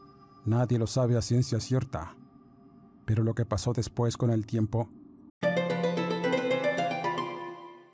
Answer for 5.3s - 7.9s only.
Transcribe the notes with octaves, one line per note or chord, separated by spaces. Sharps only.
F3 D5
C5
F3 B4
B4
E4 A4
A4
C4 B4
C5
B4
E3 C5
D5
E3 F5
G5
F4 B5
C6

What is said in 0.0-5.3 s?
Nadie lo sabe a ciencia cierta, pero lo que pasó después con el tiempo